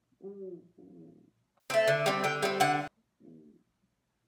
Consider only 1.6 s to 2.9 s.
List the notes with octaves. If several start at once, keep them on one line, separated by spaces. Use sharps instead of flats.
A3 C4
D3
G3 C4
D3 G5
G3 C4
D3 F#5